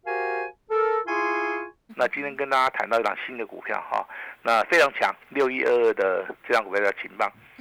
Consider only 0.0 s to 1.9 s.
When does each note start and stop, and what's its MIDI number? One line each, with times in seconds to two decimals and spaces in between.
0.05 0.45 66
0.05 0.45 67
0.05 0.45 70
0.05 0.45 72
0.05 0.45 77
0.05 0.45 80
0.70 0.99 69
0.70 0.99 70
1.07 1.65 64
1.07 1.65 65
1.07 1.65 68
1.07 1.65 80
1.07 1.65 84
1.07 1.65 85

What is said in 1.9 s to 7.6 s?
那今天跟大家谈到一档新的股票哈，那非常强，六一二二的这张股票叫秦邦。